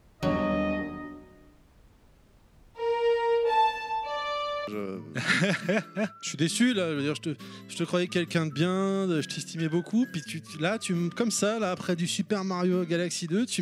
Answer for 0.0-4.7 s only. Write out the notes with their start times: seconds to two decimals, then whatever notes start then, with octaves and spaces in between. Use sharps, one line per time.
0.23 D#2 F#3 G3 B3 D4 D#5
2.76 A#4
3.46 A5
4.03 D5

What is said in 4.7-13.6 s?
Je, je suis déçu là. Je, veux dire, je, te, je te croyais quelqu'un de bien, je t'estimais beaucoup. Puis tu, là, tu me comme ça là après du Super Mario Galaxy 2, tu